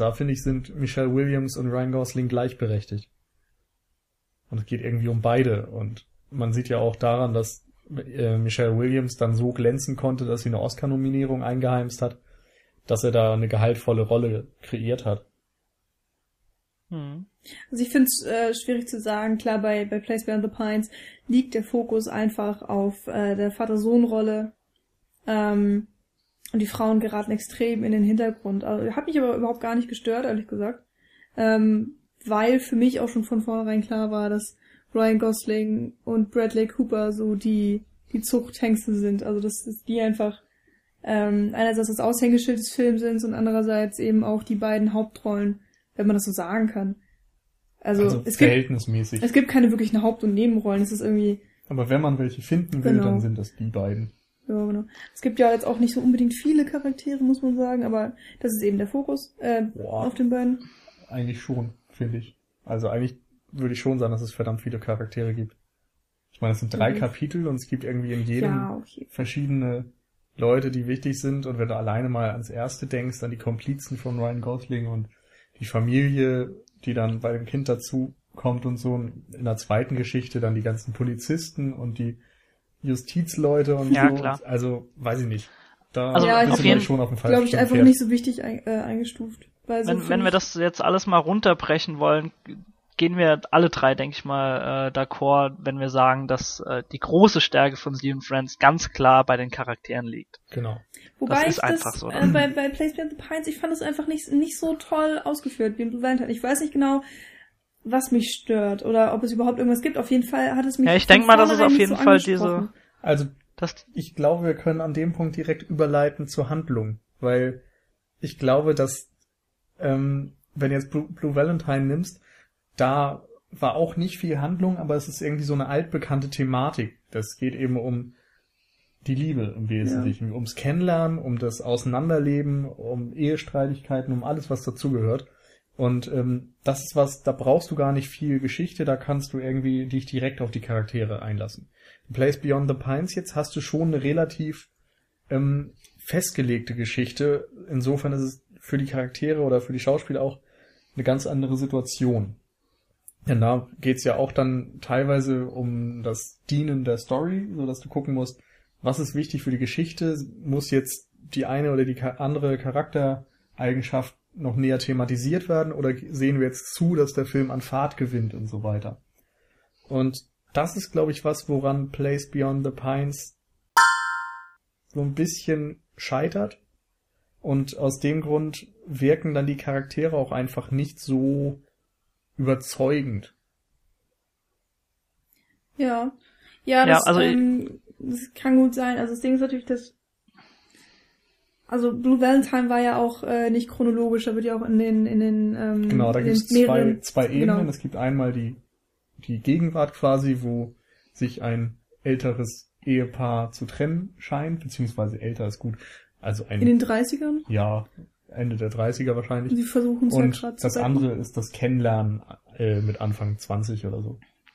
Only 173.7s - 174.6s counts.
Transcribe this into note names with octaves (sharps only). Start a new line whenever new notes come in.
A#5 C6 E6 F6 G6 A6